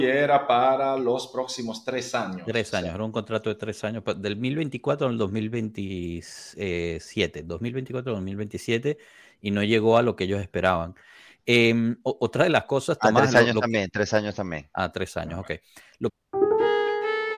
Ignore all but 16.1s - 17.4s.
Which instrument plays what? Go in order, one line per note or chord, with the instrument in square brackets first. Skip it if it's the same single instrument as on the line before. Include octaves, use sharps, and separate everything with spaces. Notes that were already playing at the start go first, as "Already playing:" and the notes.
[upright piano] G4
G#4
A4
[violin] G#4 [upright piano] A#4
[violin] A4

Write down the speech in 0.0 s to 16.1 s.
era para los próximos tres años. Tres años, era un contrato de tres años, del 2024 al 2027, 2024 al 2027, y no llegó a lo que ellos esperaban. Em, otra de las cosas... Ah, tres años también, tres años también. Ah, tres años, ok. Lo